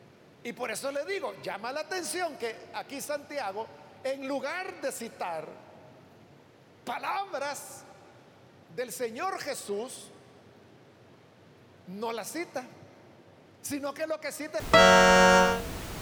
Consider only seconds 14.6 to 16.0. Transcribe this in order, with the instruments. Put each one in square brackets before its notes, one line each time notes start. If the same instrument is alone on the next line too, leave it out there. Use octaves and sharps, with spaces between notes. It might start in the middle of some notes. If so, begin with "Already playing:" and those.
[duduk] F#3 [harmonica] A#3 [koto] E5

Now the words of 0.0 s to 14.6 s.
Y por eso le digo, llama la atención que aquí Santiago, en lugar de citar palabras del Señor Jesús, no la cita, sino que lo que cita